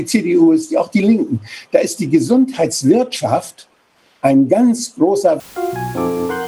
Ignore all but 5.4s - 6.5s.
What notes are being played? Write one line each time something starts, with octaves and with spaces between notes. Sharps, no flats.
F4 F#4 F5
B1 G#5
F2 C4 D#4 F4 A4 D6
A#4 F#5 C6 F#6 G6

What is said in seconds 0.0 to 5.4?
CDU ist, auch die Linken, da ist die Gesundheitswirtschaft ein ganz großer